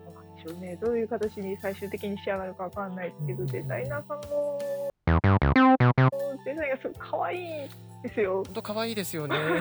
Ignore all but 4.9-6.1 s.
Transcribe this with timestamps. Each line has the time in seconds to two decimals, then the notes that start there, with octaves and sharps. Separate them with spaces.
5.07 E2
5.24 G2
5.42 C#2
5.56 C4
5.80 B2
5.98 C3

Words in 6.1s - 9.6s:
デザインがすごい可愛いですよ。本当可愛いですよね。